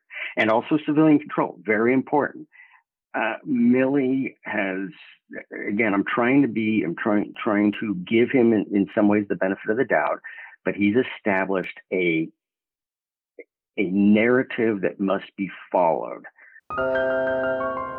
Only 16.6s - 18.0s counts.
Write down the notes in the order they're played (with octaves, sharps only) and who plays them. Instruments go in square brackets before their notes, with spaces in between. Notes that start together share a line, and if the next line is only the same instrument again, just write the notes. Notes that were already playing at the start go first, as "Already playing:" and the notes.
[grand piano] D#6
[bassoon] C3 [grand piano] F6
[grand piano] G6
F6
G6
F6
C#6
C6